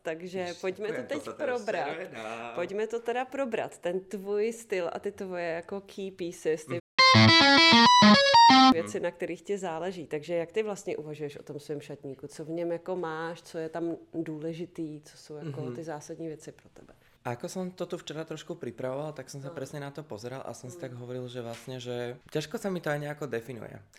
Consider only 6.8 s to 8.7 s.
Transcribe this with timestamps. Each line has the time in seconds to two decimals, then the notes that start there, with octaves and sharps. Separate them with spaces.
6.99 C5
7.15 A2
7.29 E4
7.41 C#4
7.58 E4
7.72 A#3
7.86 B5
8.02 G#3
8.14 C#5
8.34 A#5
8.50 C4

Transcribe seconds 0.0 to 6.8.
Takže Jež, pojďme to teď to probrat. Pojďme to teda probrat. Ten tvůj styl a ty tvoje jako key pieces, ty mm-hmm.